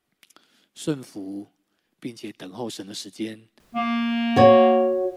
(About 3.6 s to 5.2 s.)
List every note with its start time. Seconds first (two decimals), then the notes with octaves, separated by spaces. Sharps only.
3.75 A#3
4.36 F#4 C#5